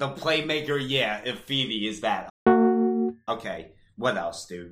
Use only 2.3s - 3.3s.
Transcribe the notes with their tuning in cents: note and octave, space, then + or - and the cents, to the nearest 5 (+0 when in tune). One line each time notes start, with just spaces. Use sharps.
A#3 -40 F#4 +0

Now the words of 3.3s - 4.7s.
Okay. What else, dude?